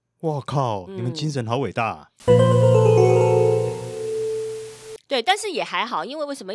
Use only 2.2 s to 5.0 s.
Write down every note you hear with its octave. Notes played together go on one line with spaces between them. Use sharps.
A#2 F3 B4
C5
B4
A#4
A4
G#4
F#4
A4
G#4
A#4
A4
B2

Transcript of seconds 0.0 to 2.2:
我靠！嗯、你们精神好伟大啊。